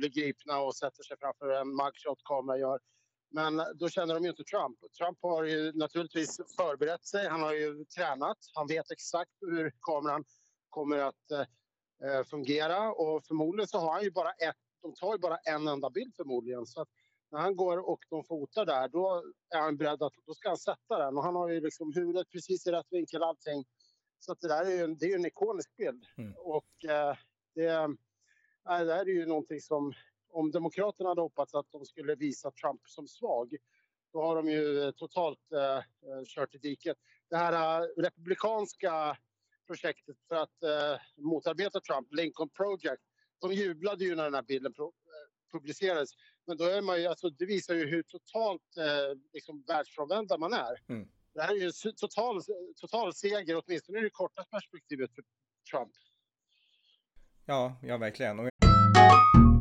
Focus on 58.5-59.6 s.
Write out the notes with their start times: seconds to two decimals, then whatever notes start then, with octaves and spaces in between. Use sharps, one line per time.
58.62 G#2 F#3 E5
58.95 F#4 G#4 D#5
59.09 C#6 D#6
59.34 D#1 A#3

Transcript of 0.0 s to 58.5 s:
blir gripna och sätter sig framför en mugshot-kamera gör. Men då känner de ju inte Trump. Trump har ju naturligtvis förberett sig. Han har ju tränat. Han vet exakt hur kameran kommer att eh, fungera och förmodligen så har han ju bara ett. De tar ju bara en enda bild förmodligen så när han går och de fotar där då är han beredd att då ska han sätta den och han har ju liksom huvudet precis i rätt vinkel allting. Så det där är ju en, det är en ikonisk bild mm. och eh, det, äh, det här är ju någonting som om Demokraterna hade hoppats att de skulle visa Trump som svag då har de ju eh, totalt eh, eh, kört i diket. Det här eh, republikanska projektet för att eh, motarbeta Trump, Lincoln Project, de jublade ju när den här bilden pro, eh, publicerades. Men då är man ju, alltså, det visar ju hur totalt eh, liksom, världsfrånvända man är. Mm. Det här är ju en total, total seger, åtminstone i det korta perspektivet för Trump. Ja, ja verkligen. Och